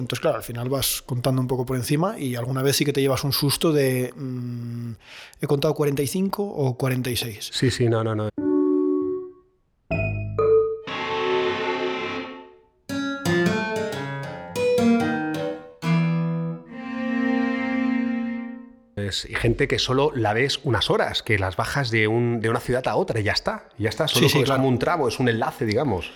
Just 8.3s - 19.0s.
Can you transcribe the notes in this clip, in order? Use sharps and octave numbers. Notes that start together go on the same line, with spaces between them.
D4 F#4
G#1 E5 D#7
A4
C4 F#4 A4 C#5 D#5
C#4
F3
A3
G#3
C#3
F2
B4
A#3
D#3
E2
E3 B3 D5 F5
A#3 C4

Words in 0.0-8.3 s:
Entonces, claro, al final vas contando un poco por encima y alguna vez sí que te llevas un susto de mm, ¿he contado 45 o 46? Sí, sí, no, no, no.